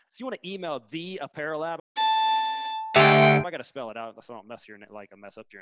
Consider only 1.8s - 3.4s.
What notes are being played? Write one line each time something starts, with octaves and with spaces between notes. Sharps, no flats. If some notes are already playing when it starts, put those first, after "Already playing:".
A5
D2 G#3 G4 E5 G5